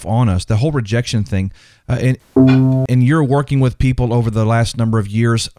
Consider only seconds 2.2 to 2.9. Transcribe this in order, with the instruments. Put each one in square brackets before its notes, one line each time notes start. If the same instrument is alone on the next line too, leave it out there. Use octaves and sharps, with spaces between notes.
[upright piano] C3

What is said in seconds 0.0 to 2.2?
on us. The whole rejection thing uh, and,